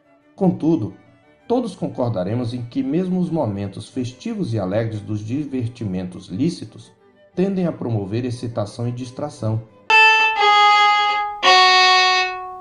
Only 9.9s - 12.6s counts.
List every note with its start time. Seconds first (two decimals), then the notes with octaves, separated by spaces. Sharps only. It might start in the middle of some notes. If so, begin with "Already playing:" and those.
Already playing: A4
10.36 G#4
11.43 F#4